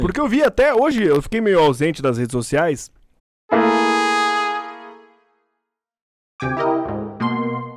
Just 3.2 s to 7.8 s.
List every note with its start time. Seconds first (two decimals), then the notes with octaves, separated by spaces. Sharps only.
3.52 A3 A#3 E4 G#4
6.40 D2 C3 G5 G#5 D6
6.57 E4 G4 A#4 D#5
6.85 D2 G#2
7.20 B2 A#3 C6